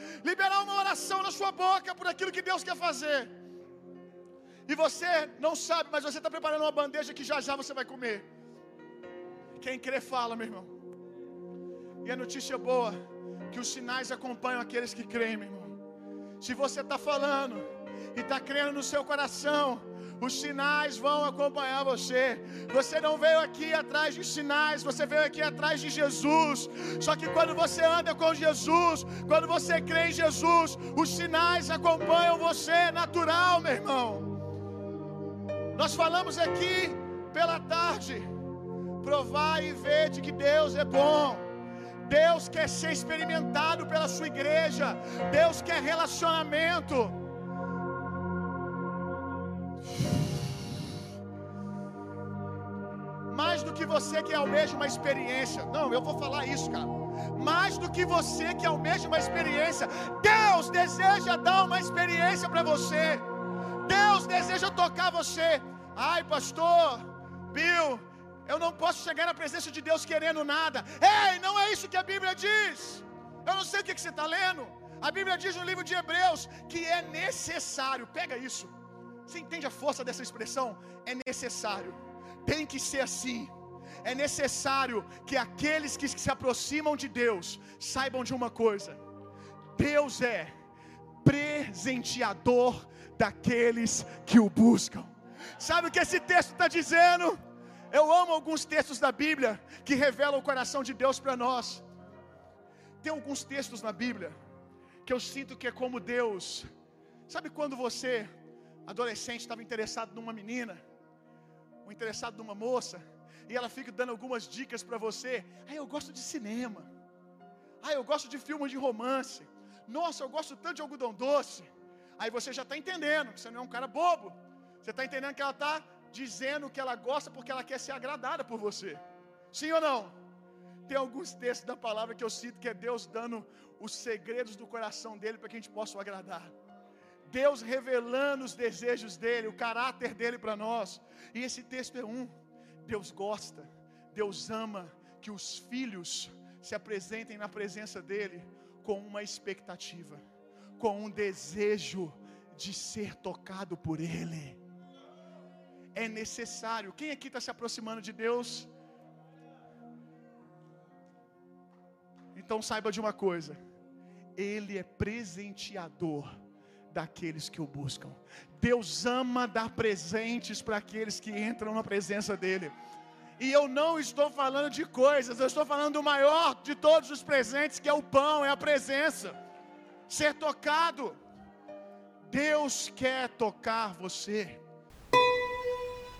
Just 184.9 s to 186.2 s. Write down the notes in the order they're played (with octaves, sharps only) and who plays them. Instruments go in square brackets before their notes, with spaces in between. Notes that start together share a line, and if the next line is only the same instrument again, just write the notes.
[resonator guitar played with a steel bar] B4